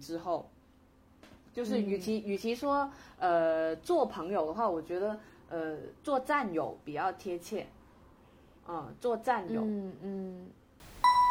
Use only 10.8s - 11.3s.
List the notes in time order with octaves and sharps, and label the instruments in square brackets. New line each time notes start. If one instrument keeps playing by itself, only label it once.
[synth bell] B5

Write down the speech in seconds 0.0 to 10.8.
之后，就是与其与其说呃做朋友的话，我觉得呃做战友比较贴切。嗯，做战友，嗯嗯，